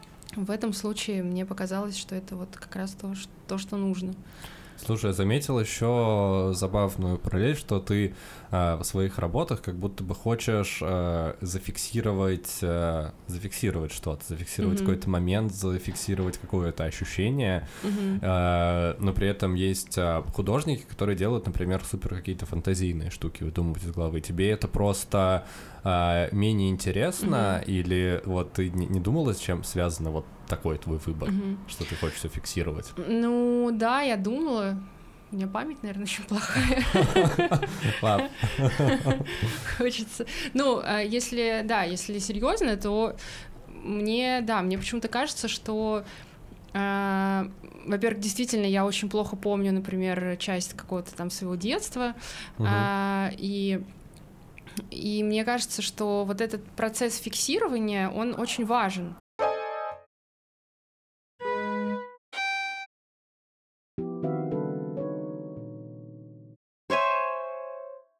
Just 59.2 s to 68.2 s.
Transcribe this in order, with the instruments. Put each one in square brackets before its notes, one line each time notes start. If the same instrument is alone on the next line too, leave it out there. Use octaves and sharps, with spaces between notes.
[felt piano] A4 C5 D5 D#5 G#5
[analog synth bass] G#3 [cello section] B4
[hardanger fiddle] G5
[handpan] F3 B3 E4 G4
D#3 C4 F#4 B4 E5 F5
C#3 G3 B3 D4 A4 B4
D#4 B4 C#5
A#2
[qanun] C5 C#5 E5 G#5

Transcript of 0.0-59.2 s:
в этом случае мне показалось, что это вот как раз то, ш- то что нужно. Слушай, я заметил еще забавную параллель, что ты э, в своих работах как будто бы хочешь э, зафиксировать, э, зафиксировать что-то, зафиксировать Мгм. какой-то момент, зафиксировать какое-то ощущение. Мгм. Э, но при этом есть э, художники, которые делают, например, супер какие-то фантазийные штуки, выдумывают из головы. Тебе это просто э, менее интересно, или вот ты не, не думала, с чем связано вот такой твой выбор, Мгм. что ты хочешь все фиксировать? Ну да, я думала. У меня память, наверное, очень плохая. Ладно. Хочется. Ну, а если, да, если серьезно, то мне, да, мне почему-то кажется, что а, во-первых, действительно, я очень плохо помню, например, часть какого-то там своего детства, а, и и мне кажется, что вот этот процесс фиксирования, он очень важен,